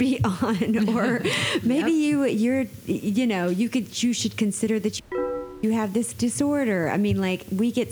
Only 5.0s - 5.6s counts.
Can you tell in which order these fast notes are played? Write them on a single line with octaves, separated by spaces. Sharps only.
F#4 B4 D4